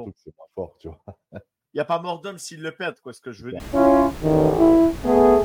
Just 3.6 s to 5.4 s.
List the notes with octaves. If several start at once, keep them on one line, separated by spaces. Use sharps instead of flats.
C#4 E4 F4
A1 E2 D#3
E4
A3 B3 G#4